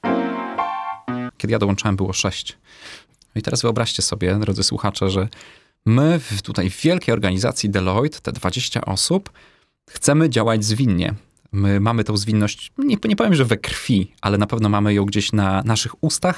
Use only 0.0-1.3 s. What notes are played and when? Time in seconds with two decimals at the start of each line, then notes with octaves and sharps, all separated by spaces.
0.04 F#3 A#3 C4 C#4 E4
0.58 F5 G5 A5 C6 C#6
1.08 B2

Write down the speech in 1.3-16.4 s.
Kiedy ja dołączałem, było 6. No I teraz wyobraźcie sobie, drodzy słuchacze, że my w, tutaj w wielkiej organizacji Deloitte, te 20 osób, chcemy działać zwinnie. My mamy tą zwinność, nie, nie powiem, że we krwi, ale na pewno mamy ją gdzieś na naszych ustach.